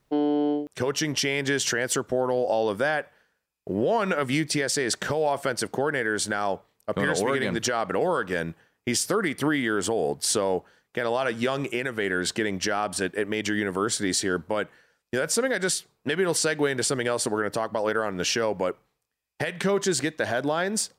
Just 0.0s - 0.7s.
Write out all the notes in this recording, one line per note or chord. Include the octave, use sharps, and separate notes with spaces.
D3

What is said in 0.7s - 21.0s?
coaching changes, transfer portal, all of that. One of UTSA's co-offensive coordinators now appears to be getting the job at Oregon. He's 33 years old. So, again, a lot of young innovators getting jobs at, at major universities here. But you know, that's something I just maybe it'll segue into something else that we're going to talk about later on in the show. But head coaches get the headlines.